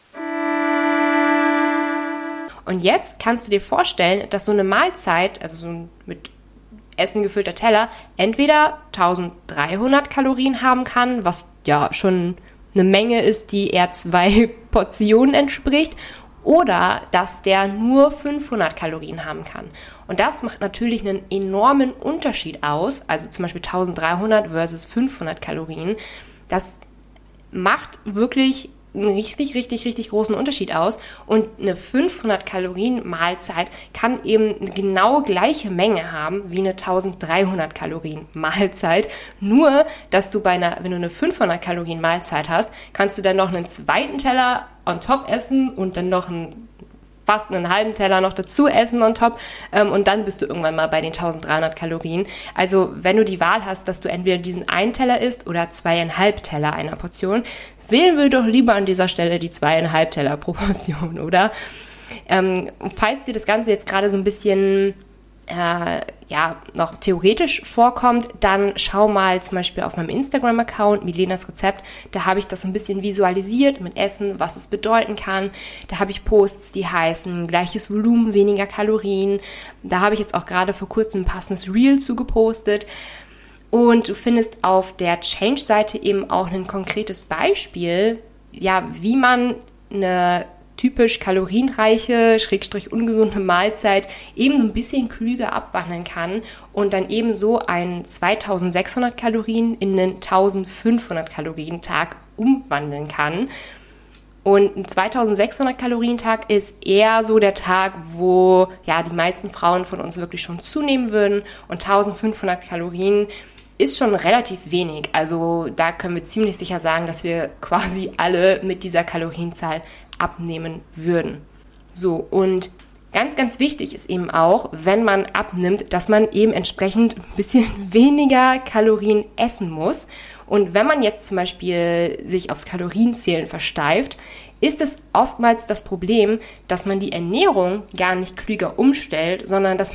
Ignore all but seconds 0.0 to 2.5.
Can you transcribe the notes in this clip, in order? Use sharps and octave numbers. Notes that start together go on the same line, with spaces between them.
D4 E4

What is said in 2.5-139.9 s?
Und jetzt kannst du dir vorstellen, dass so eine Mahlzeit, also so mit Essen gefüllter Teller entweder 1300 Kalorien haben kann, was ja schon eine Menge ist, die eher zwei Portionen entspricht, oder dass der nur 500 Kalorien haben kann. Und das macht natürlich einen enormen Unterschied aus, also zum Beispiel 1300 versus 500 Kalorien. Das macht wirklich einen richtig, richtig, richtig großen Unterschied aus. Und eine 500 Kalorien Mahlzeit kann eben eine genau gleiche Menge haben wie eine 1300 Kalorien Mahlzeit. Nur, dass du bei einer, wenn du eine 500 Kalorien Mahlzeit hast, kannst du dann noch einen zweiten Teller on top essen und dann noch einen fast einen halben Teller noch dazu essen on top ähm, und dann bist du irgendwann mal bei den 1300 Kalorien. Also wenn du die Wahl hast, dass du entweder diesen einen Teller isst oder zweieinhalb Teller einer Portion, wählen wir doch lieber an dieser Stelle die zweieinhalb Teller Proportion, oder? Ähm, falls dir das Ganze jetzt gerade so ein bisschen äh, ja noch theoretisch vorkommt, dann schau mal zum Beispiel auf meinem Instagram-Account Milenas Rezept. Da habe ich das so ein bisschen visualisiert mit Essen, was es bedeuten kann. Da habe ich Posts, die heißen gleiches Volumen, weniger Kalorien. Da habe ich jetzt auch gerade vor kurzem ein passendes Reel zu gepostet. Und du findest auf der Change-Seite eben auch ein konkretes Beispiel, ja, wie man eine typisch kalorienreiche, schrägstrich ungesunde Mahlzeit eben so ein bisschen klüger abwandeln kann und dann eben so einen 2600 Kalorien in einen 1500 Kalorien Tag umwandeln kann. Und ein 2600 Kalorien Tag ist eher so der Tag, wo ja die meisten Frauen von uns wirklich schon zunehmen würden und 1500 Kalorien ist schon relativ wenig. Also da können wir ziemlich sicher sagen, dass wir quasi alle mit dieser Kalorienzahl abnehmen würden. So, und ganz, ganz wichtig ist eben auch, wenn man abnimmt, dass man eben entsprechend ein bisschen weniger Kalorien essen muss. Und wenn man jetzt zum Beispiel sich aufs Kalorienzählen versteift, ist es oftmals das Problem, dass man die Ernährung gar nicht klüger umstellt, sondern dass